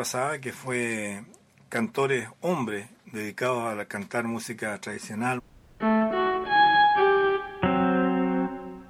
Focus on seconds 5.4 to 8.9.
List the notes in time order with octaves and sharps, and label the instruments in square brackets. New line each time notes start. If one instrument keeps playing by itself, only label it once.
[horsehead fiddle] A3
F#4
G#5
G4
[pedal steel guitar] F#3 C4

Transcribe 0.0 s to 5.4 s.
pasada, que fue cantores hombres dedicados a cantar música tradicional,